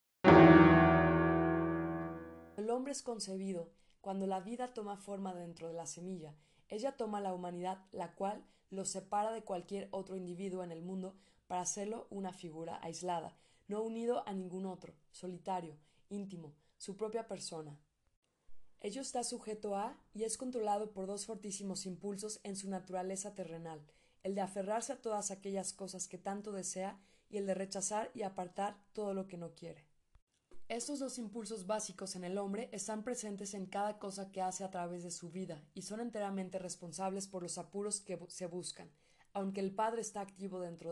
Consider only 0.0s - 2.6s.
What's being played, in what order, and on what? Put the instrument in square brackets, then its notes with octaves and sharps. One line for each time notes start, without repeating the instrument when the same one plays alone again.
[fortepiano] E2 D#3 F#3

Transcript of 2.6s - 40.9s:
el hombre es concebido, cuando la vida toma forma dentro de la semilla, ella toma la humanidad, la cual lo separa de cualquier otro individuo en el mundo para hacerlo una figura aislada, no unido a ningún otro, solitario, íntimo, su propia persona. Ello está sujeto a y es controlado por dos fortísimos impulsos en su naturaleza terrenal, el de aferrarse a todas aquellas cosas que tanto desea y el de rechazar y apartar todo lo que no quiere. Estos dos impulsos básicos en el hombre están presentes en cada cosa que hace a través de su vida y son enteramente responsables por los apuros que se buscan. Aunque el Padre está activo dentro